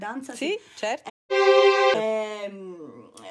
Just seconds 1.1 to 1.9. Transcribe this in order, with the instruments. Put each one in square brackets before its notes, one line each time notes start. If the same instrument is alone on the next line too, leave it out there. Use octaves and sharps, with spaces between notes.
[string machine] G4 C5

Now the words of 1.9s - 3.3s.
Ehm,